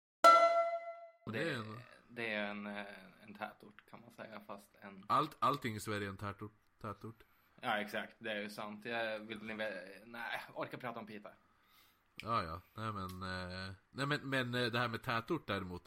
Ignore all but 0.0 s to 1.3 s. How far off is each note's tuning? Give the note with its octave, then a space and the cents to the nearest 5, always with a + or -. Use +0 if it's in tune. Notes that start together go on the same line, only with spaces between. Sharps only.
E5 +45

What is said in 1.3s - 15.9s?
det, det är en- det är en, eh, en tätort kan man säga, fast en... Allt, allting i Sverige är en tätort. tätort. Ja, exakt. Det är ju sant. Jag vill Nej, orkar prata om Pita. Ja, ja. Nej men, eh, nej, men, men eh, det här med tätort däremot